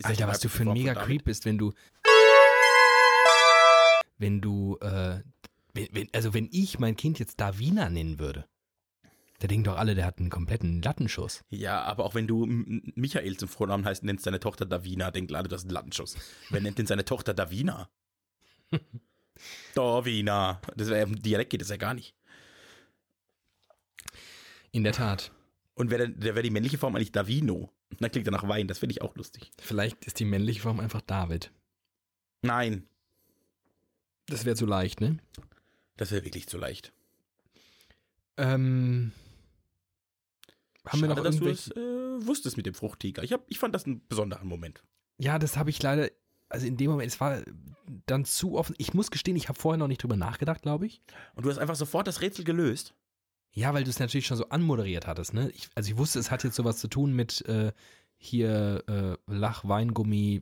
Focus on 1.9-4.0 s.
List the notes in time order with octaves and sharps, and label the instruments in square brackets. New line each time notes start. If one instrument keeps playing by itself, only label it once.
[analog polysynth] A4 C#5 [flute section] B4 A5 G#6
[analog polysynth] C6
E5 D6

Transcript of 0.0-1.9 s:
Ist Alter, was du für ein mega? Creep bist, wenn du,